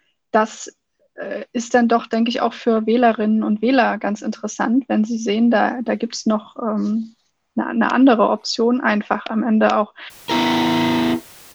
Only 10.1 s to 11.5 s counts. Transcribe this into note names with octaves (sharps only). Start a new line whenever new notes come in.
B3 E4 A#4